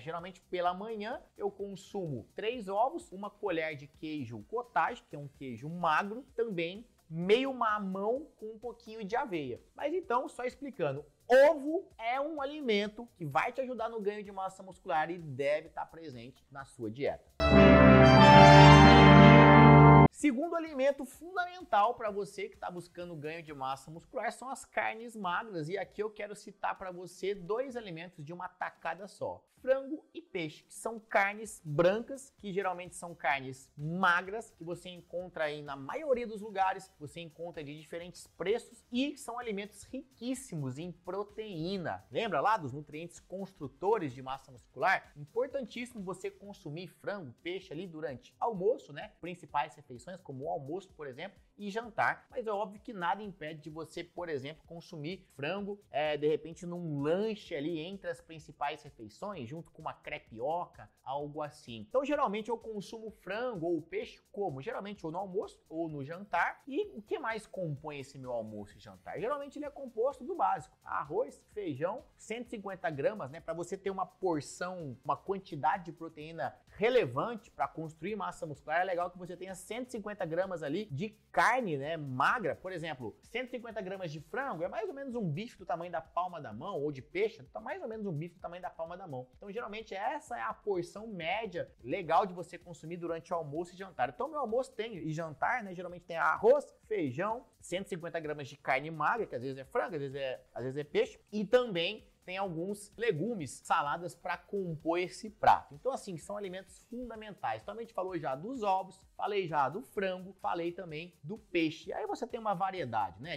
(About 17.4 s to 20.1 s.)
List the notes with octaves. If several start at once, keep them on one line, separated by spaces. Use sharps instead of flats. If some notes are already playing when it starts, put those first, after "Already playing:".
Already playing: D2 E5
C3 G3 C4
D2
C3 G3 C4
D2 G5
D3 G3 A5
D2 F5
G5
D3 G3 A5
A#5
D2 C6
D3 G3 A#3
D2
D3 G3 A#3